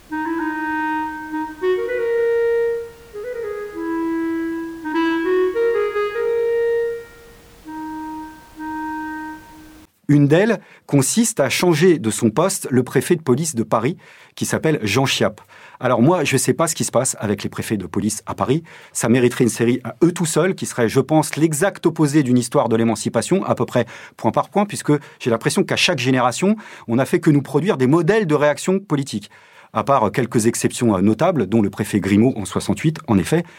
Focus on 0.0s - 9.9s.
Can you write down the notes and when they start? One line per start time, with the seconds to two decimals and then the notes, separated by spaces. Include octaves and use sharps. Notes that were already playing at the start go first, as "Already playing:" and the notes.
0.12 D#4
0.26 E4
0.39 D#4
1.33 D#4
1.63 F#4
1.78 A#4
1.88 B4
1.99 A#4
3.14 G#4
3.24 B4
3.34 A#4
3.44 G#4
3.73 E4
4.84 D#4
4.94 E4
5.24 F#4
5.55 A#4
5.74 G#4
5.95 G#4
6.15 A#4
7.66 D#4
8.56 D#4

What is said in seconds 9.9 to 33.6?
Une d'elles consiste à changer de son poste le préfet de police de Paris, qui s'appelle Jean Chiappe. Alors moi, je ne sais pas ce qui se passe avec les préfets de police à Paris. Ça mériterait une série à eux tout seuls, qui serait, je pense, l'exact opposé d'une histoire de l'émancipation, à peu près point par point, puisque j'ai l'impression qu'à chaque génération, on n'a fait que nous produire des modèles de réaction politique à part quelques exceptions notables, dont le préfet Grimaud en 68, en effet,